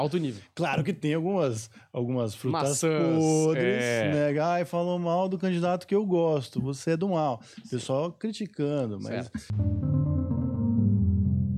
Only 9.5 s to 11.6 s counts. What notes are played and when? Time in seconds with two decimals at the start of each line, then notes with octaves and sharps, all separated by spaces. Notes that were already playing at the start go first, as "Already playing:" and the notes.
Already playing: G#2
9.59 F2 D4
9.82 D3 C4
9.94 C4
10.06 F2 D4
10.18 C4
10.30 C3 A#3
10.37 D4
10.42 C4
10.54 G#2 A#3
10.78 G#2 G3
11.01 F2
11.25 C3